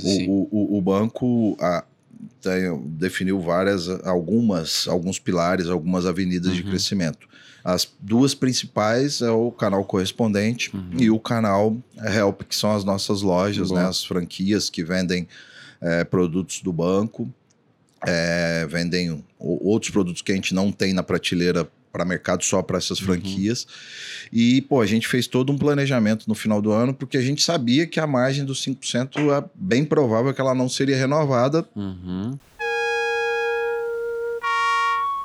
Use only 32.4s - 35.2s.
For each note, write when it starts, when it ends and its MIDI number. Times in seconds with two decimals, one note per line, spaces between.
32.61 34.38 70
32.61 33.95 80
34.43 35.03 70
34.43 35.21 85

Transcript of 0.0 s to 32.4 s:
Sim. Assim? O, o, o, banco, a, tem, definiu várias, algumas, alguns pilares, algumas avenidas uhum. de crescimento. As duas principais é o canal correspondente uhum. e o canal Help, que são as nossas lojas, né, as franquias que vendem é, produtos do banco, é, vendem outros produtos que a gente não tem na prateleira para mercado só para essas uhum. franquias. Uhum. E, pô, a gente fez todo um planejamento no final do ano, porque a gente sabia que a margem dos 5% é bem provável que ela não seria renovada uhum.